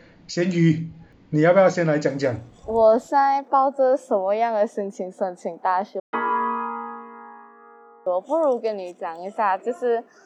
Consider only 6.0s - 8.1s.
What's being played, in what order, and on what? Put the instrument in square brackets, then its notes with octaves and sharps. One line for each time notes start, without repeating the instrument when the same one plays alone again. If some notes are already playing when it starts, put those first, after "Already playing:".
[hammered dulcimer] A#3 G#4 B5 C#6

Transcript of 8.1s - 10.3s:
我不如跟你讲一下，就是。